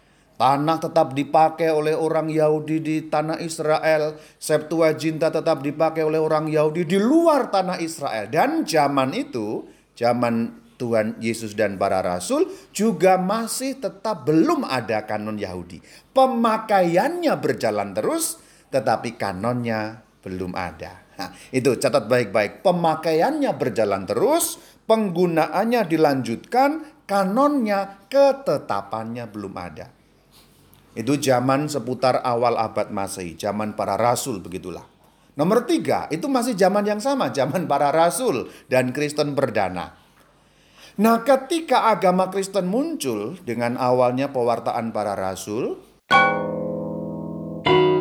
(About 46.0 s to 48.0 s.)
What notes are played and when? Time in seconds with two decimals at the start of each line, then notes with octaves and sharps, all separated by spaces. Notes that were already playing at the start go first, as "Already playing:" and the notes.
46.11 E2 G#2 G5 C#6 F#6
47.66 F#2 D#3 F#4 F5 B5